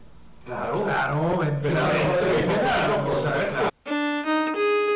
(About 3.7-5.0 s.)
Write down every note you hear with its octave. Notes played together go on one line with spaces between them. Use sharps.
D4
D#4
G#4